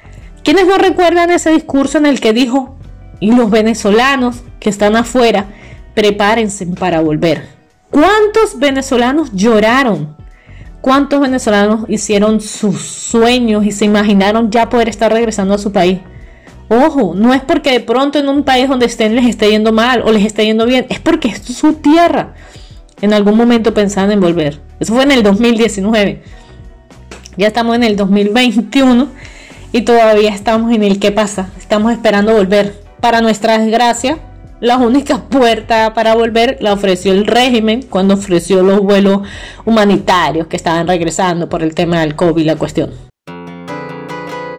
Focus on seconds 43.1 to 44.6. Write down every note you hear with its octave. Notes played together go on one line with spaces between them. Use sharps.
F2
F3
D3 G#4 B4
F2
F2 G#4 B4
F3 G#4 B4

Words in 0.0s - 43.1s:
¿Quiénes no recuerdan ese discurso en el que dijo, y los venezolanos que están afuera, prepárense para volver? ¿Cuántos venezolanos lloraron? ¿Cuántos venezolanos hicieron sus sueños y se imaginaron ya poder estar regresando a su país? Ojo, no es porque de pronto en un país donde estén les esté yendo mal o les esté yendo bien, es porque es su tierra en algún momento pensando en volver. Eso fue en el 2019. Ya estamos en el 2021 y todavía estamos en el qué pasa. Estamos esperando volver. Para nuestra desgracia, la única puerta para volver la ofreció el régimen cuando ofreció los vuelos humanitarios que estaban regresando por el tema del COVID, la cuestión.